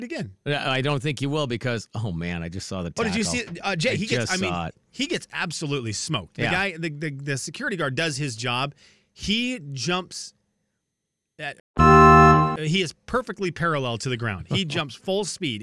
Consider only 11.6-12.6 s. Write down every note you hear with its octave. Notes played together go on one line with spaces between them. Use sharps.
D#2 F4 G4 E6